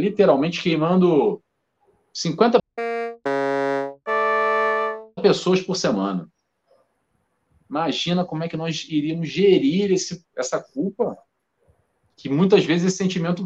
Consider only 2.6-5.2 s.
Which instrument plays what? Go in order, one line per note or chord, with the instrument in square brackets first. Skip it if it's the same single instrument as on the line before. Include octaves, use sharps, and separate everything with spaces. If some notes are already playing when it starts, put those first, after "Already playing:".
[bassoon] A#3
C#3
[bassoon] A3 [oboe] D5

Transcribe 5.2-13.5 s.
pessoas por semana. Imagina como é que nós iríamos gerir esse, essa culpa, que muitas vezes esse sentimento